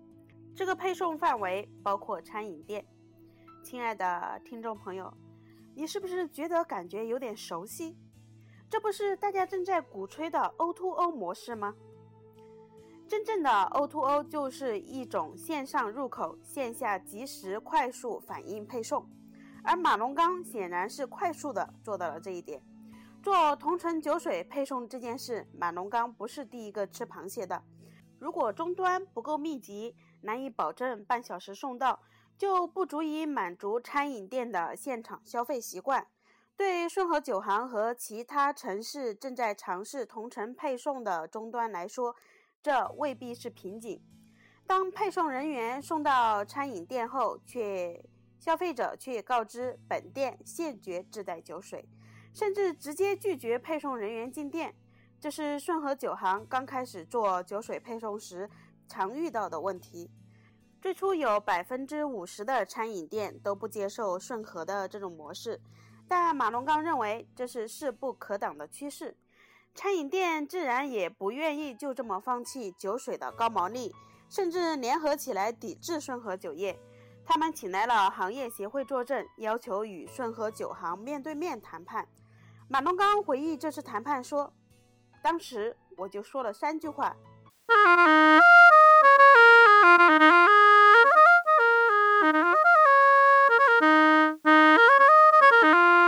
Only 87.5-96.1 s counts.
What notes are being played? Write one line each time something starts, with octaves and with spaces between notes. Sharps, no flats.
A#4
G#4
F4
F4
D#4
F5
D#5
C#5
C#5
A#4
G#4
F4
F4
D#4
D#4
F4
G#4
A#4
C#5
F5
D#5
F5
D#5
A#4
G#4
D#4
D#4
F4
D#5
F5
D#5
C#5
A#4
C#5
A#4
D#4
D#4
A#4
C#5
C#5
D#5
D#5
C#5
A#4
D#4
F4